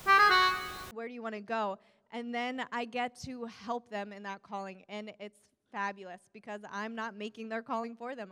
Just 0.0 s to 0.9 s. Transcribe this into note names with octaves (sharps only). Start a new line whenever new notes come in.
G4
G#4
F#4